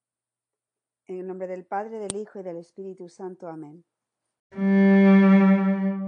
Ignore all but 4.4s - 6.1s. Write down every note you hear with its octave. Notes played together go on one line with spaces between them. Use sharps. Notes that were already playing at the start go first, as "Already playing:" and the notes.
G3